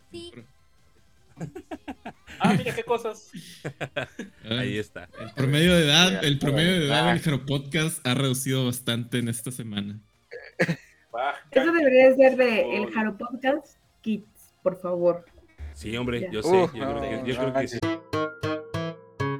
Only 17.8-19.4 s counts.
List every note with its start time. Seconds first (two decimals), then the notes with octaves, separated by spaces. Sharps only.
17.83 E3
18.13 D#3
18.43 D#3
18.74 E3
19.20 C#3